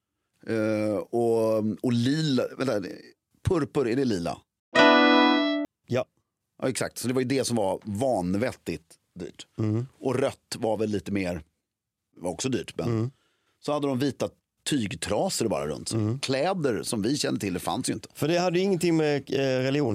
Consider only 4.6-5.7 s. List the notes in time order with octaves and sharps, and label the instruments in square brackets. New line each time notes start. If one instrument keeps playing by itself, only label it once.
[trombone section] B3 E4 [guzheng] D4 D#5 [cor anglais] B4 [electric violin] E5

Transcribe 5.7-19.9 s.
ja, Ja exakt, så det var ju det som var vanvettigt dyrt. Och rött var väl lite mer, var också dyrt. Men. Så hade de vita tygtrasor bara runt sig. Kläder som vi kände till, det fanns ju inte. för det hade ingenting med eh, religion